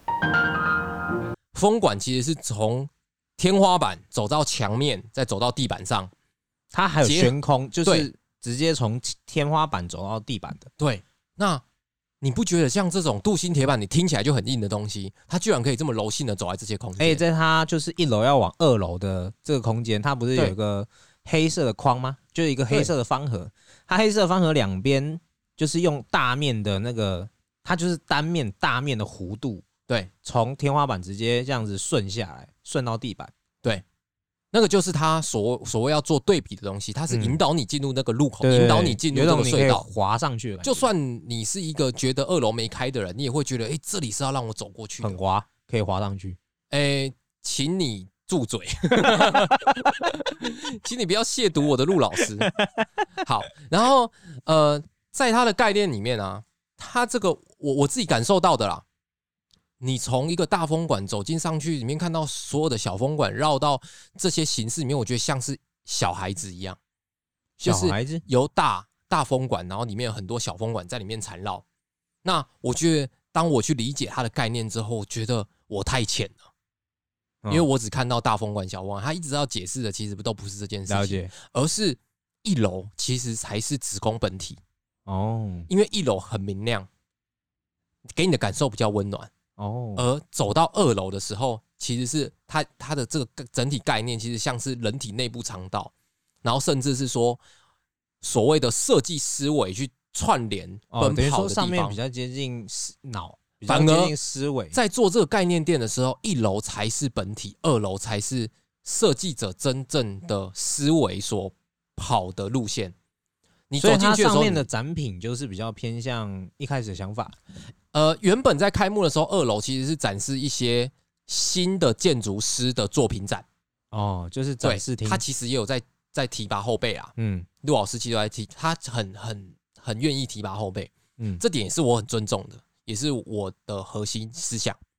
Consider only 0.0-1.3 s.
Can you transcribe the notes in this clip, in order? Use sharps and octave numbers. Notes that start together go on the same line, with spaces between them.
A#5
F1 D#2 D#3 G6
F6
G6
D#6
D#6
A#1 A#2 F3